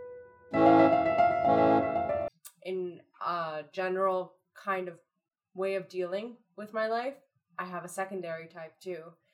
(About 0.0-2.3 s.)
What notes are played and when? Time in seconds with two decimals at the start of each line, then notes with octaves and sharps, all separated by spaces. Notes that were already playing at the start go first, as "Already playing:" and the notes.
Already playing: B4
0.53 A2 E3 A3 C#4 E5
0.66 F5
0.79 E5
0.93 F5
1.06 E5
1.18 F5
1.31 E5
1.45 A2 E3 A3 C#4 F5
1.58 E5
1.70 F5
1.83 E5
1.96 F5
2.09 D5 E5